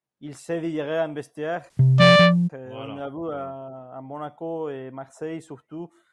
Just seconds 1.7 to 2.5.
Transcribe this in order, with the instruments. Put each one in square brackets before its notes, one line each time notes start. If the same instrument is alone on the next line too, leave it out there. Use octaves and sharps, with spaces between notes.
[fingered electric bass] C3
[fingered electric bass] F3 [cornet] D5
[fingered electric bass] F3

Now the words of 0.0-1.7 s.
il sait digérer un vestiaire.